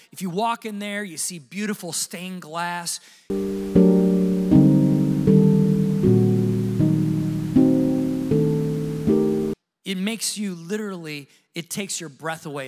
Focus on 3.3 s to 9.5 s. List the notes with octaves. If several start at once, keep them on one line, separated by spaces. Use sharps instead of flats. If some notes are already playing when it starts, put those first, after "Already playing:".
Already playing: G3 D4 G4 A#4
F#3 A3 D4 G4 A#4
D3 G3 C4 D#4
D#3 G3 D4 A4
A#2 G3 C4 F#4
D#3 F#3 A3 D#4
D#3 A3 C4 D#4 F#4
D#3 A3 D4 A4
A3 D#4 G4 A#4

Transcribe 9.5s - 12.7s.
It makes you literally, it takes your breath away.